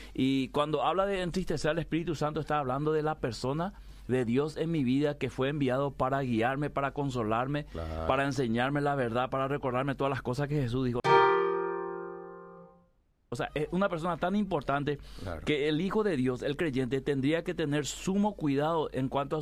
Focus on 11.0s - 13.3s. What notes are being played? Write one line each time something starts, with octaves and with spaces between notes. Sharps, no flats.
F3 G4 A#4